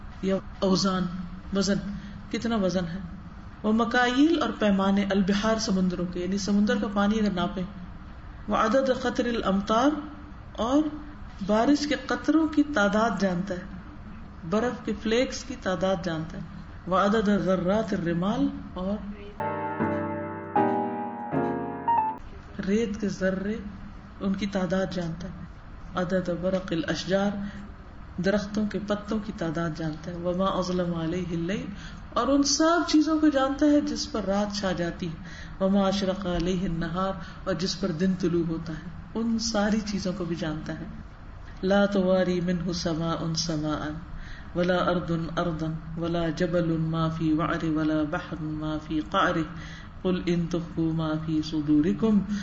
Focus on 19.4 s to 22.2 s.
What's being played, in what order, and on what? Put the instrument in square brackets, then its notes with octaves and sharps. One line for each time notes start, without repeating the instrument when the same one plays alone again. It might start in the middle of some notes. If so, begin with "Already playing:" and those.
Already playing: [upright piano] G2 D#3 A3 [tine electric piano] A5
[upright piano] G2 E3 A3 D4
[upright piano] A#2 G3 B3 D#4 G4 [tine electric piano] G#5
[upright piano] F2 C#3 F3 A#3
[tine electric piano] A#5
A5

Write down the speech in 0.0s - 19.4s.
یا اوزان، وزن، کتنا وزن ہے۔ وہ مکائل اور پیمانے البہار سمندروں کے یعنی سمندر کا پانی اگر ناپے وہ عدد قطر الامتار اور بارش کے قطروں کی تعداد جانتا ہے۔ برف کے فلیکس کی تعداد جانتا ہے۔ وہ عدد ذرات الرمال اور